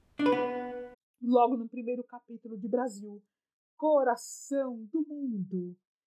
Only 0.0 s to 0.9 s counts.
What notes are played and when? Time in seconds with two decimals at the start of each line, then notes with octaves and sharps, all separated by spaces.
0.19 D4
0.26 B4
0.32 B3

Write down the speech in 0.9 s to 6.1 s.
logo no primeiro capítulo de Brasil, Coração do Mundo,